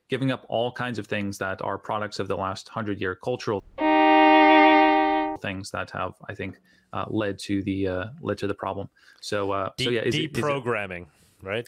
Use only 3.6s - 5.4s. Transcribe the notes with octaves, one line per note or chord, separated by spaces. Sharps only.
D#4 G4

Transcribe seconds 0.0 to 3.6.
Giving up all kinds of things that are products of the last hundred year cultural